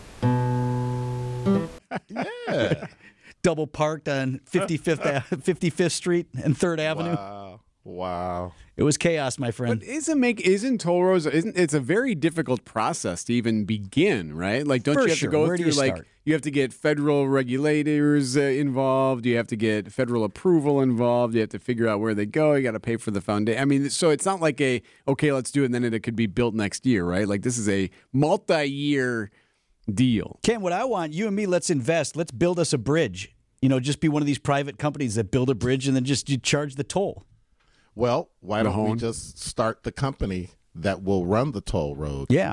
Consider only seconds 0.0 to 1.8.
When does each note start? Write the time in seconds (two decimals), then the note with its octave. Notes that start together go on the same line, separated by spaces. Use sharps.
0.22 B2
1.46 G3
1.55 E3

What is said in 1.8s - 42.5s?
Yeah. Double parked on 55th 55th Street and 3rd Avenue? wow. Wow. It was chaos, my friend. But isn't make isn't toll roads isn't it's a very difficult process to even begin, right? Like, don't For you have sure. to go Where through you like start? you have to get federal regulators uh, involved, you have to get federal approval involved, you have to figure out where they go, you got to pay for the foundation. I mean, so it's not like a okay, let's do it, and then it could be built next year, right? Like this is a multi-year deal. Ken, what I want, you and me, let's invest. Let's build us a bridge. You know, just be one of these private companies that build a bridge and then just you charge the toll. Well, why don't we just start the company that will run the toll road Yeah.